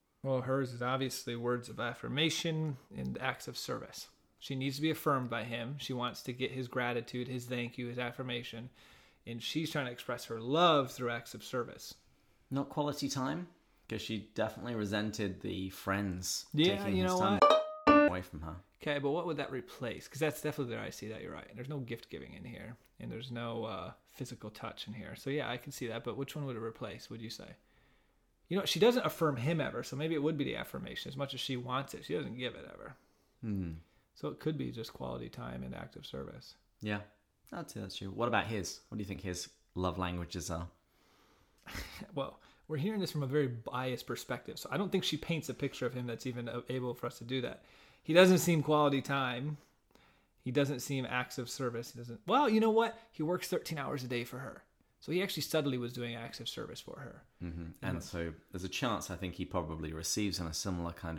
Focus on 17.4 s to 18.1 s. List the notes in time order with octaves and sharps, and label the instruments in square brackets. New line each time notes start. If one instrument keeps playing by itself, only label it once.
[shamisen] D5
D#5
[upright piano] D4 [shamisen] D5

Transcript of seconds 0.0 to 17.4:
Well, hers is obviously words of affirmation and acts of service. She needs to be affirmed by him. She wants to get his gratitude, his thank you, his affirmation. And she's trying to express her love through acts of service. Not quality time? Because she definitely resented the friends Yeah, taking his time what?